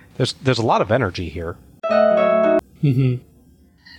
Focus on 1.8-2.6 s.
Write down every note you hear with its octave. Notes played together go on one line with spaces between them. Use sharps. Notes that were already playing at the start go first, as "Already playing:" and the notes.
E5
A2 D#5 F#5
F#3
C#5 E5
A2
D#4 F#4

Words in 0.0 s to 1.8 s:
there's there's a lot of energy here.